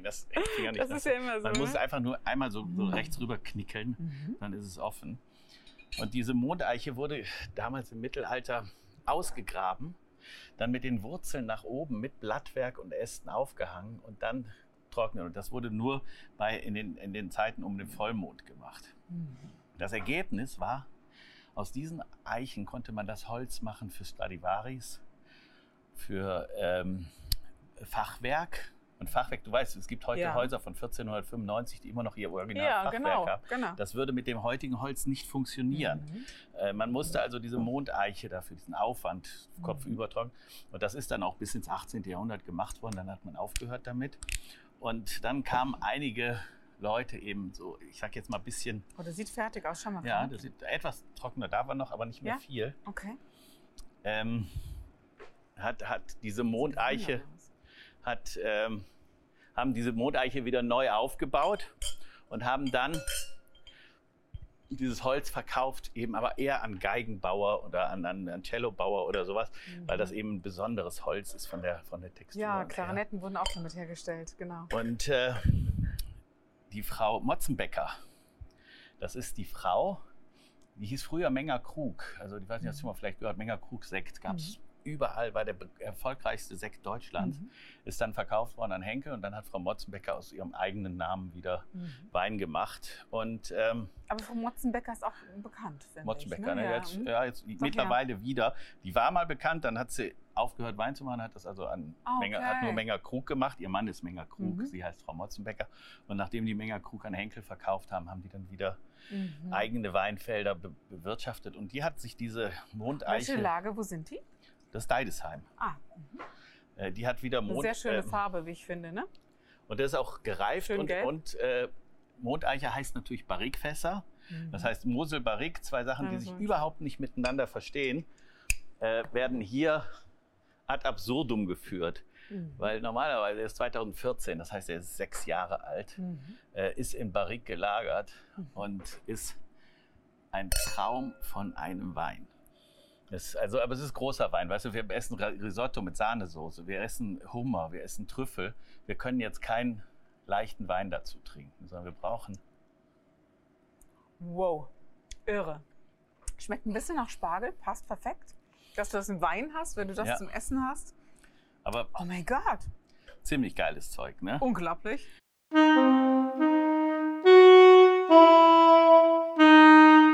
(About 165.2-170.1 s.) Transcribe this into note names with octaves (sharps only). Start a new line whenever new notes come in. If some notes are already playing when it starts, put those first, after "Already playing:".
D#4
C4
D#4
F#4
E4
D#4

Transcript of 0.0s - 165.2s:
nass, Finger nicht Das nass ist ja immer so. Man muss es ne? einfach nur einmal so, so Mhm. rechts rüber knickeln, Mhm. dann ist es offen. Und diese Mondeiche wurde damals im Mittelalter ausgegraben, dann mit den Wurzeln nach oben mit Blattwerk und Ästen aufgehangen und dann trocknen. Und das wurde nur bei, in, den, in den Zeiten um den Vollmond gemacht. Mhm. Das Ergebnis war, aus diesen Eichen konnte man das Holz machen für Stradivaris, für ähm, Fachwerk. Und Fachwerk, du weißt, es gibt heute Ja. Häuser von 1495, die immer noch ihr Original Ja, Fachwerk genau. haben. genau. Das würde mit dem heutigen Holz nicht funktionieren. Mhm. Äh, man musste also diese Mondeiche dafür, diesen Aufwand, Mhm. kopfüber trocken. Und das ist dann auch bis ins 18. Jahrhundert gemacht worden. Dann hat man aufgehört damit. Und dann kamen einige Leute eben so, ich sag jetzt mal ein bisschen Oh, das sieht fertig aus. Schau mal. ja, das sieht etwas trockener da war noch, aber nicht mehr Ja? viel. Okay. Ähm, hat, hat diese Mondeiche, hat, ähm, haben diese Mondeiche wieder neu aufgebaut und haben dann dieses Holz verkauft, eben aber eher an Geigenbauer oder an, an, an Cellobauer oder sowas, weil das eben ein besonderes Holz ist von der, von der Textur. Mhm. Ja, her. Klarinetten wurden auch damit hergestellt, genau. Und äh, die Frau Motzenbecker, das ist die Frau, die hieß früher Menger Krug. Also ich weiß nicht, hast du mal vielleicht gehört, Menger Krug Sekt gab es überall, war der erfolgreichste Sekt Deutschlands, Mhm. ist dann verkauft worden an Henkel und dann hat Frau Motzenbecker aus ihrem eigenen Namen wieder Mhm. Wein gemacht. Und ähm, Aber Frau Motzenbecker ist auch bekannt, finde Motzenbecker, ich. ne? Ja, jetzt, mhm. ja, jetzt mittlerweile wieder. Die war mal bekannt, dann hat sie aufgehört Wein zu machen, hat das also an Ah, Menger, okay. hat nur Menger Krug gemacht. Ihr Mann ist Menger Krug, Mhm. sie heißt Frau Motzenbecker. Und nachdem die Menger Krug an Henkel verkauft haben, haben die dann wieder Mhm. eigene Weinfelder be bewirtschaftet. Und die hat sich diese Welche Mondeiche, Lage, wo sind die? Das ist Deidesheim, Ah, äh, die hat wieder eine Mond. sehr schöne äh, Farbe, wie ich finde, ne? Und das ist auch gereift Schön und, gelb. und äh, Mondeiche heißt natürlich Barrikfässer. Das heißt Mosel, Barrik, zwei Sachen, die Ja, sich überhaupt nicht miteinander verstehen, äh, werden hier ad absurdum geführt. Mhm. Weil normalerweise er ist 2014, das heißt, er ist sechs Jahre alt, Mhm. äh, ist in Barrik gelagert und ist ein Traum von einem Wein. Das, also, aber es ist großer Wein. Weißt du, wir essen Risotto mit Sahnesoße, wir essen Hummer, wir essen Trüffel. Wir können jetzt keinen leichten Wein dazu trinken, sondern wir brauchen. Wow, irre. Schmeckt ein bisschen nach Spargel, passt perfekt. Dass du das im Wein hast, wenn du das Ja. zum Essen hast. Aber Oh mein Gott, ziemlich geiles Zeug, ne? unglaublich.